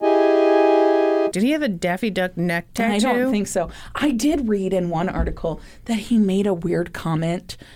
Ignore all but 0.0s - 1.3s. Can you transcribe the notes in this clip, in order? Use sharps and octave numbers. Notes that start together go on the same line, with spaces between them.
E4 G4 G#4 D#5 G#5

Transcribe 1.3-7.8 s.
Did he have a Daffy Duck neck tattoo? I don't think so. I did read in one article that he made a weird comment